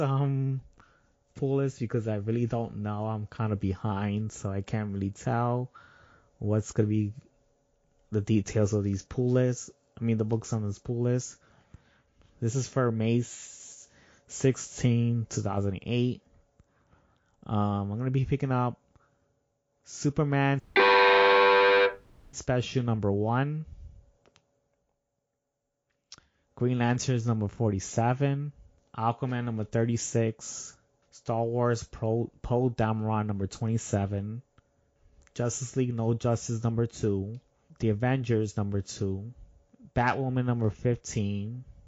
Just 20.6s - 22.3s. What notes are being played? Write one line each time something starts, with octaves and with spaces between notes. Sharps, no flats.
G4 B4